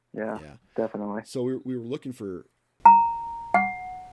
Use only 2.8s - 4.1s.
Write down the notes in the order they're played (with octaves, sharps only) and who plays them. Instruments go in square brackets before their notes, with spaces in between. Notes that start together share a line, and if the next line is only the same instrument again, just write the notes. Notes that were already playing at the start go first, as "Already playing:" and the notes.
[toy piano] A#5
F#5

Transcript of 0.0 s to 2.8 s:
Yeah, yeah. definitely. So we, we were looking for